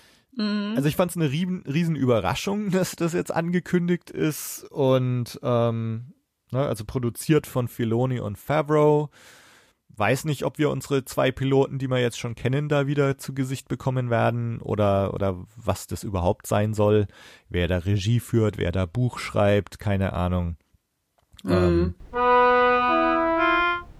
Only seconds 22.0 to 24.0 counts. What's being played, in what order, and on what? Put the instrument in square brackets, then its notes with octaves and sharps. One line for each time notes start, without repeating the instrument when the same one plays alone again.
[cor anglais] B3 [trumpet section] B4
[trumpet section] E4
[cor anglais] F4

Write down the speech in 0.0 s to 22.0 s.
Also ich fand es eine riesen, riesen Überraschung, dass das jetzt angekündigt ist und ähm, ne, also produziert von Filoni und Favreau. weiß nicht, ob wir unsere zwei Piloten, die wir jetzt schon kennen, da wieder zu Gesicht bekommen werden oder, oder was das überhaupt sein soll. Wer da Regie führt, wer da Buch schreibt, keine Ahnung. Mhm. Ähm,